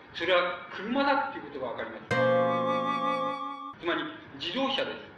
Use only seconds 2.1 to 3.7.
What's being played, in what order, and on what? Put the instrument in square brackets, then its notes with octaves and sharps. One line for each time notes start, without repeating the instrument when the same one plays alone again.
[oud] B2 F3 A#3 [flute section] C#4 C#6 D6 [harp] C5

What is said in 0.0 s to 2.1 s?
それは車だっていうことがわかります。